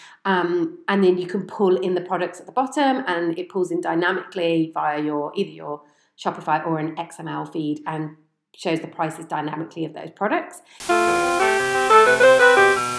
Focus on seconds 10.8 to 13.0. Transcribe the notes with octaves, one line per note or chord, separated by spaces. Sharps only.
A3 F4
E2
C4
A3 G4
C3
C4
A3 A4
C3 B4
B4
C4 C5
C4 B4
B2 G4
B2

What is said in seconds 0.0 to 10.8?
um, and then you can pull in the products at the bottom and it pulls in dynamically via your either your Shopify or an XML feed and shows the prices dynamically of those products